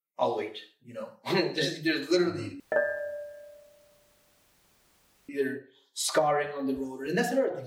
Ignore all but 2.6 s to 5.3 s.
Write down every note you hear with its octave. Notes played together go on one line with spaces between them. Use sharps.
D5 D#5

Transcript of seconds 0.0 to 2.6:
I'll wait. You know, there's, there's literally mm-hmm.